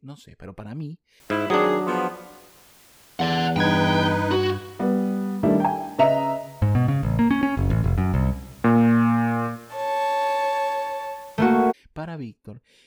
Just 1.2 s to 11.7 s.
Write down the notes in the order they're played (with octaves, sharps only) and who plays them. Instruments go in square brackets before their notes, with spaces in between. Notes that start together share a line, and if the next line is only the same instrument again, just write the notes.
[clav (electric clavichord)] G#2 [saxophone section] E4
[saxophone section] D#3 C4 G#4 [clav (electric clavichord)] F#3 D4
[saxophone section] F3 B3
[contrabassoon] E2 [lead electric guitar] D5 F#5
[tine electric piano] G2 G#6 [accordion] D#4 B4 [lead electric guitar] G5
[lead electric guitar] F#4
[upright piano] G3 B3
D#3 G3 A3 D4 E4 G4
G5 G#5
C#3 B4 D#5 E5 A#5 F7
[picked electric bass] G#2
B2
C#3
A1
A#3
C#4
C#4
F#1
A1
F1
F#2
C2
[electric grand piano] A#2
[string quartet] C#5 A5
[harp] A3 A#3 F#4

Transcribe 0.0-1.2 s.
No sé, pero para mí,